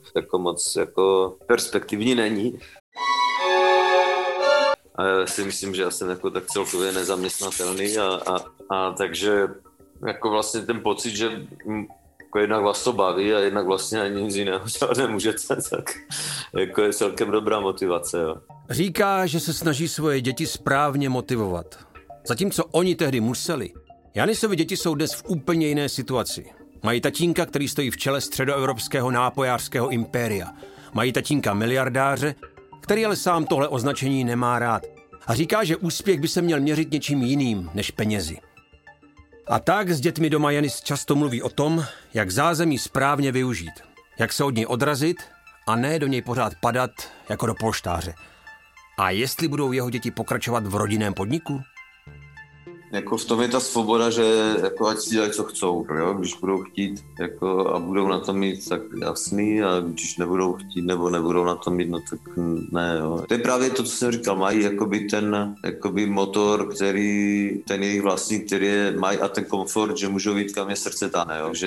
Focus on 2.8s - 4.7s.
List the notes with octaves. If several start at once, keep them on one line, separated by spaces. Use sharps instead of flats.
B5 C#6 B6
F#4 G#4 C#5 A5 C#6 D#6
C#5 D5 A5 F6